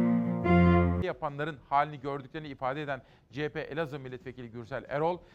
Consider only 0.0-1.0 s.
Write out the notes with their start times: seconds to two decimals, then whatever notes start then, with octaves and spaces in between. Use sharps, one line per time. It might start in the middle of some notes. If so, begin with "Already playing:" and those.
Already playing: A#2 F3
0.43 F2 F3 F4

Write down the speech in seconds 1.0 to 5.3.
yapanların halini gördüklerini ifade eden CHP Elazığ Milletvekili Gürsel Erol,